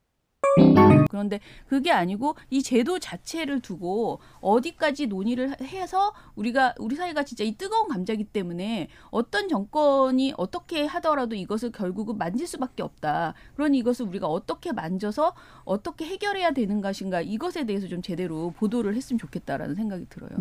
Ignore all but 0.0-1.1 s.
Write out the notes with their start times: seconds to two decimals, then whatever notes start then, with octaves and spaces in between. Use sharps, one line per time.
0.44 C#5 D6
0.57 E3 G3 C4 D4 E4
0.75 G2 G#3 D#4 F#4 A5 C#6
0.90 B2 D3 D#5 D#6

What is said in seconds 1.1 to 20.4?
그런데 그게 아니고 이 제도 자체를 두고 어디까지 논의를 해서 우리가 우리 사회가 진짜 이 뜨거운 감자기 때문에 어떤 정권이 어떻게 하더라도 이것을 결국은 만질 수밖에 없다. 그러니 이것을 우리가 어떻게 만져서 어떻게 해결해야 되는 것인가 이것에 대해서 좀 제대로 보도를 했으면 좋겠다라는 생각이 들어요.